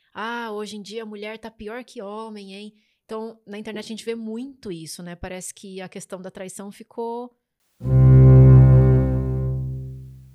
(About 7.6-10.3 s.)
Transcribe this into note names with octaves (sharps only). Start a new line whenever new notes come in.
C2 C3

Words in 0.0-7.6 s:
Ah, hoje em dia a mulher tá pior que homem, hein? Então, na internet a gente vê muito isso, né? Parece que a questão da traição ficou